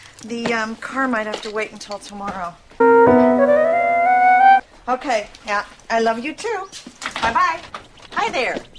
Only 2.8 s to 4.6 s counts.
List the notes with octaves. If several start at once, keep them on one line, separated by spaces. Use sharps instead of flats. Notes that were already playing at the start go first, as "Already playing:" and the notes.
Already playing: C4 A#4
B3 E5
C#5
D5
D#5
E5
F5
F#5
G5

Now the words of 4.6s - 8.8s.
Okay, yeah, I love you too. Bye bye. Hi there.